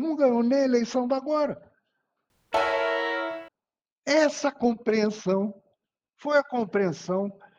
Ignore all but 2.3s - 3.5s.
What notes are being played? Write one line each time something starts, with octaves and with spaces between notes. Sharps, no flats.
E4 A4 A#4 C#5 E5 F#5 G#5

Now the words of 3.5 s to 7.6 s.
Essa compreensão foi a compreensão